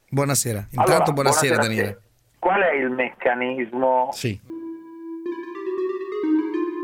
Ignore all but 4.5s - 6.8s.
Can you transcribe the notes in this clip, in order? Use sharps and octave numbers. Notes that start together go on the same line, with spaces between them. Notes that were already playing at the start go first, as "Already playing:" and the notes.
Already playing: E4
F4
E4
F4
G4
F#4
F#4
G4
F#4
G#4
D#4
E4
F4